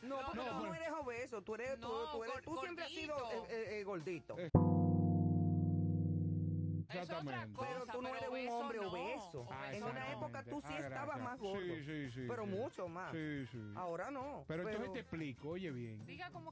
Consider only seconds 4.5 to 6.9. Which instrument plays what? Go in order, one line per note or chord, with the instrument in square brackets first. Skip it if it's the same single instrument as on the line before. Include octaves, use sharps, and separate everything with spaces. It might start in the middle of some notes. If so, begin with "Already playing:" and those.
[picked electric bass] G2 D#3 F3 B3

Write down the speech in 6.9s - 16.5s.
otra Exactamente. cosa, Pero tú no eres un hombre no. obeso. Ah, en una época tú sí Ah, estabas más gordo. Sí, sí, sí, pero sí. mucho más. Sí, sí. Ahora no. Pero entonces te explico, oye bien. Diga como